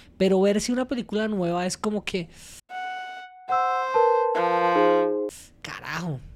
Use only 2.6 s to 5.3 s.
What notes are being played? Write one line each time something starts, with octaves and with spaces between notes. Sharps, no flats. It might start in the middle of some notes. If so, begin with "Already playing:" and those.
F#5
C5 F#5 E6
A#4 B4 A5
F3
D#4 G#4 C5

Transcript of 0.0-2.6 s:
Pero ver si una película nueva es como que,